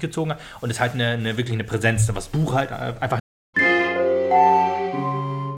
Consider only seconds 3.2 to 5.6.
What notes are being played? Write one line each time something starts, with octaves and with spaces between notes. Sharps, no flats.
F#2 F4 G#4 C5 A6 C7
F#3 G4 C5
F#5 A5
C#3 C6